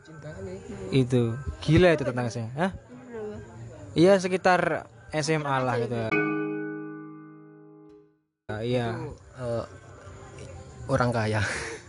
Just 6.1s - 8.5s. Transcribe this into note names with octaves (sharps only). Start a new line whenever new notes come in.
D#3 G#3 D6 F#6 C#7 D#7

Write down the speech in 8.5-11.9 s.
Iya. Eh, orang kaya.